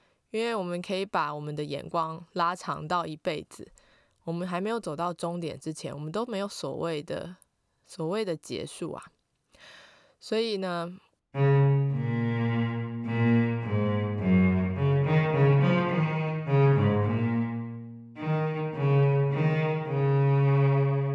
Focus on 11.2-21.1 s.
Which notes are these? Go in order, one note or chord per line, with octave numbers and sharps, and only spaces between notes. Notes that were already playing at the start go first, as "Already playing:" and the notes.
C#3
A#2
A#2
G#2
F#2
C#3
D#3
C#3
F3
D#3
C#3
G#2
A#2
D#3
C#3
D#3
C#3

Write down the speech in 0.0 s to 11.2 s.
因为我们可以把我们的眼光拉长到一辈子。我们还没有走到终点之前，我们都没有所谓的所谓的结束啊。所以呢，